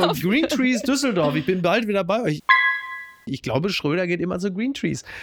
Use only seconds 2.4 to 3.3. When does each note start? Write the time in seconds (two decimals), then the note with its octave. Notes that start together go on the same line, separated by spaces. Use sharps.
2.49 C6 G#6 B6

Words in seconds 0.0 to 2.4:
Düsseldorf. Green Trees Düsseldorf. Ich bin bald wieder bei euch.